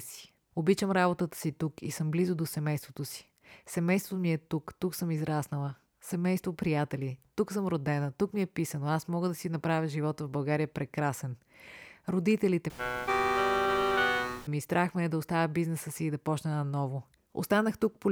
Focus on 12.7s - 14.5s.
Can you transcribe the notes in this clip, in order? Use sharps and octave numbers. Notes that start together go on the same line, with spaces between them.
B2
B2 G4
G3
B2
B3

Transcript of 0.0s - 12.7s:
си. Обичам работата си тук и съм близо до семейството си. Семейството ми е тук, тук съм израснала. Семейство, приятели. Тук съм родена, тук ми е писано. Аз мога да си направя живота в България прекрасен. Родителите